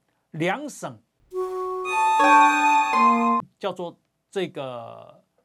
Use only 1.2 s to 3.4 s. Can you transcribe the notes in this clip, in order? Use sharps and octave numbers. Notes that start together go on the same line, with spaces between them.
F#4
A5 D#6
D4 C#5 G5
A#3 C6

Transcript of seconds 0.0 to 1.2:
两省